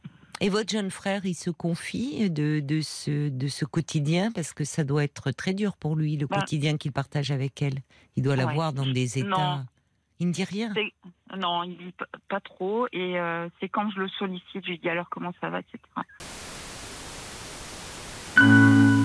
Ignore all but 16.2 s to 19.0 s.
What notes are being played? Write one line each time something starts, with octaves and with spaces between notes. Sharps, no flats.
A2 C#4 B5 F#6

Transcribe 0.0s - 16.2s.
Et votre jeune frère, il se confie de, de, ce, de ce quotidien? Parce que ça doit être très dur pour lui, le bah. quotidien qu'il partage avec elle. Il doit la voir dans des états. Il ne dit rien Non, il dit pas trop. Et euh, c'est quand je le sollicite, je lui dis alors comment ça va, etc.